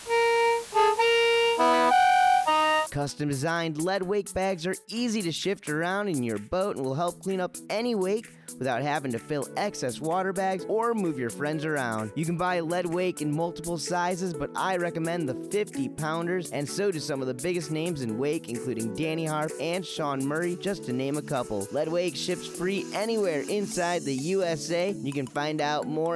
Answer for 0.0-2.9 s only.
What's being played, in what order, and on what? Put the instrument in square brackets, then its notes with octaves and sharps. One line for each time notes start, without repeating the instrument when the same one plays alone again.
[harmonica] A#4
G#4 A4
A#4 A#5
B3 E4
F#5 G5
D#5 A#5